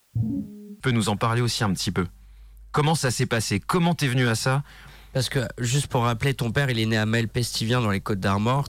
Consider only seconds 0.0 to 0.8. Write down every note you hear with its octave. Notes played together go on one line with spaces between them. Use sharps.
A#2
A3
C#4
G#3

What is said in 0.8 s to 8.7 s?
peux nous en parler aussi un petit peu? Comment ça s'est passé? Comment t'es venu à ça? Parce que, juste pour rappeler, ton père, il est né à Melpestivien dans les Côtes d'Armor.